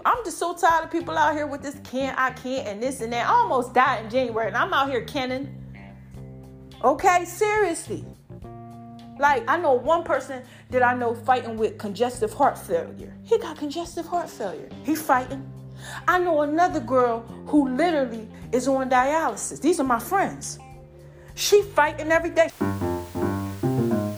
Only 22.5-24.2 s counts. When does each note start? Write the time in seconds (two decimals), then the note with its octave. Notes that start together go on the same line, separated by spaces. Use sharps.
22.61 G2
22.81 F2
23.15 F2
23.22 G2
23.63 C3
23.77 A#2
23.91 G#2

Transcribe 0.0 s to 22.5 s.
I'm just so tired of people out here with this can't, I can't, and this and that. I almost died in January, and I'm out here canning. Okay, seriously. Like I know one person that I know fighting with congestive heart failure. He got congestive heart failure. He fighting. I know another girl who literally is on dialysis. These are my friends. She fighting every day.